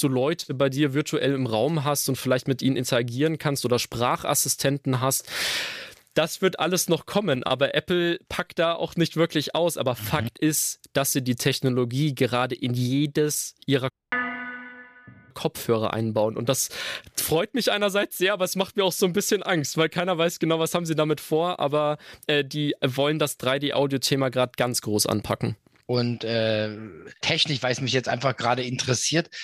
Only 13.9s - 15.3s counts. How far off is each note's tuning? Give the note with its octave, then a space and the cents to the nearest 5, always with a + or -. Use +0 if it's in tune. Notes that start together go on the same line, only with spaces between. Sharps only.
B3 +0 F5 +0